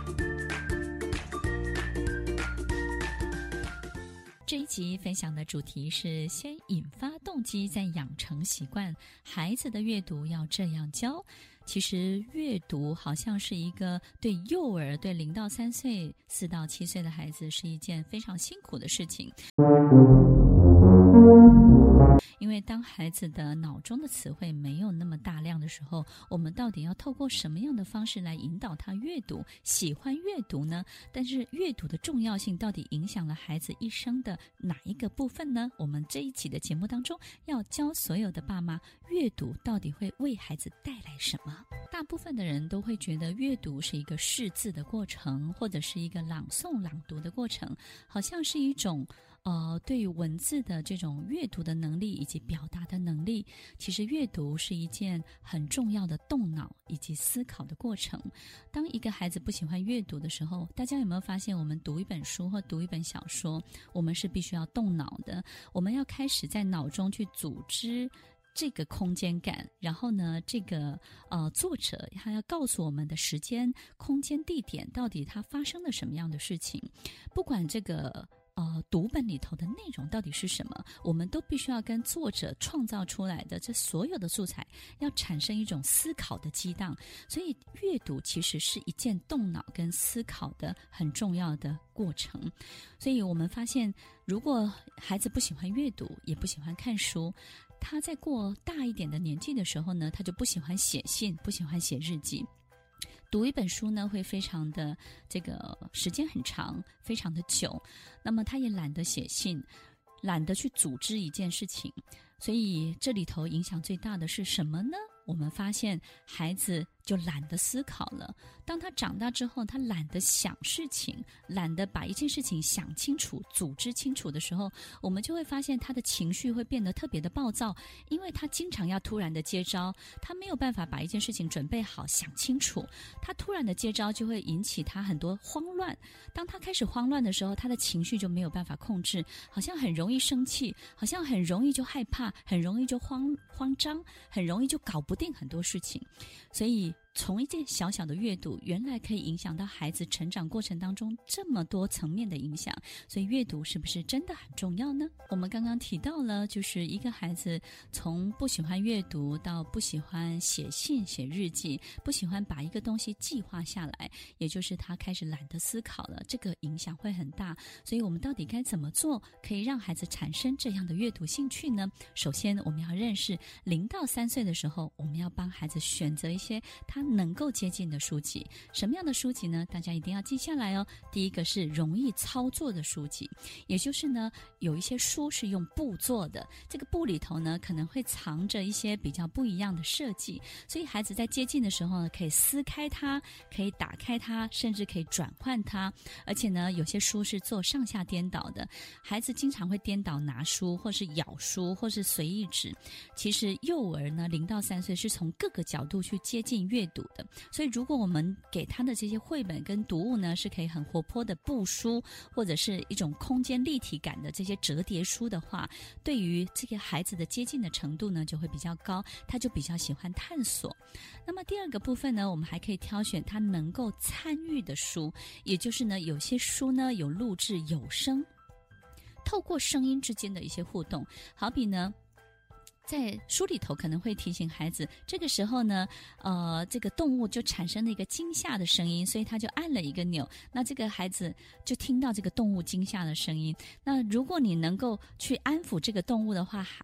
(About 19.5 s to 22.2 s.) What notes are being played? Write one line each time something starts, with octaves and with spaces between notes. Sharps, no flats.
D3
C3
F1
F#1
F2
F#2
A#3
F#1
C2
C#3